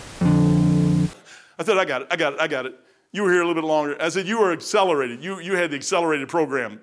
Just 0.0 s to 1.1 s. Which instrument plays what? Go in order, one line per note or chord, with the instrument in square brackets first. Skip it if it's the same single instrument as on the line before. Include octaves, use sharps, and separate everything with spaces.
[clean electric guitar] F2 D3